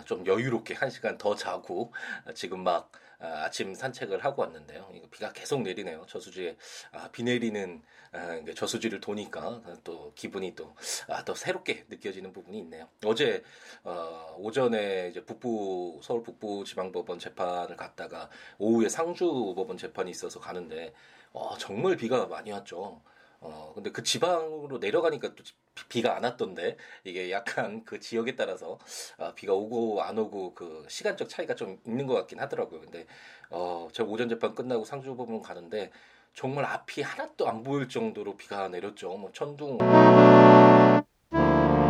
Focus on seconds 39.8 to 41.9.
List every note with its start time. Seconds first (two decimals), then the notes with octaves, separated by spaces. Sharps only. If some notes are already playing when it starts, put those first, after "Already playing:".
Already playing: B2 F#3 A3
39.93 D#4
40.16 D4
41.33 D2 D3 F3 A#3 E4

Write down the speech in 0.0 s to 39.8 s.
좀 여유롭게 한 시간 더 자고 아, 지금 막 아, 침 산책을 하고 왔는데요. 이거 비가 계속 내리네요. 저수지에 아, 비 내리는 아, 저수지를 도니까 또 기분이 또, 아, 더 새롭게 느껴지는 부분이 있네요. 어제 어, 오전에 이제 북부 서울 북부 지방법원 재판을 갔다가 오후에 상주 법원 재판이 있어서 가는데 어, 정말 비가 많이 왔죠. 어, 근데 그 지방으로 내려가니까 또 비가 안 왔던데 이게 약간 그 지역에 따라서 아, 비가 오고 안 오고 그 시간적 차이가 좀 있는 것 같긴 하더라고요. 근데 어, 제가 오전 재판 끝나고 상주법원 가는데 정말 앞이 하나도 안 보일 정도로 비가 내렸죠. 뭐 천둥